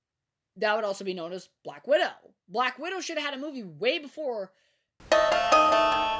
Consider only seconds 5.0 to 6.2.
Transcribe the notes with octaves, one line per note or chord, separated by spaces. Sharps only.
A3 D#5
A3 F5
D#3 D#5
A3
D#3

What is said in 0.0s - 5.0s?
that would also be known as Black Widow. Black Widow should have had a movie way before